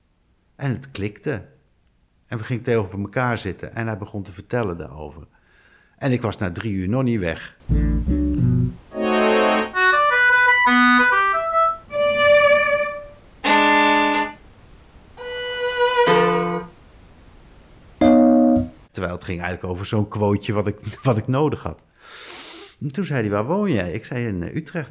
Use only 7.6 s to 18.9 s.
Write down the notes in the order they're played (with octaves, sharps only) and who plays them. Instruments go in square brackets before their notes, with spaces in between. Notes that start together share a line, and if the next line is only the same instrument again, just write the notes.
[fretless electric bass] A1 E2 A2 D3
C#2 F#3 G3 D4
G1 B2 F3
[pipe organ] A3 C4 D#4 F#4 C#5 D#5
[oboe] F#4
D5
B4
B4
B5
B3
B4
G4
E5
E5
[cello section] D5
[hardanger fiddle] G#3 D4
[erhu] B4
[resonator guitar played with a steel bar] D3 F3 A4
[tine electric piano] B3 D#4 C#5 D#5 F5